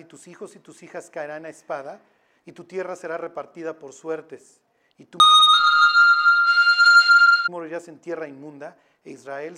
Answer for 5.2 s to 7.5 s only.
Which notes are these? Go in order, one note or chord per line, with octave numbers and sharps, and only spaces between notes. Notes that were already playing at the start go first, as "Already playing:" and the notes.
Already playing: D#6
F6
F6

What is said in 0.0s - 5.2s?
y tus hijos y tus hijas caerán a espada, y tu tierra será repartida por suertes, y tú